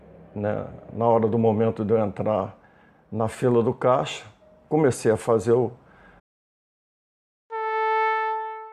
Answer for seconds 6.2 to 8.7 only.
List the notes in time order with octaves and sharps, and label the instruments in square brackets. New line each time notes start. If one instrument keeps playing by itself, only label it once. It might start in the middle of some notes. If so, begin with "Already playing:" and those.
[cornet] A4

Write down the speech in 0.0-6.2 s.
né, na hora do momento de eu entrar na fila do caixa, comecei a fazer o,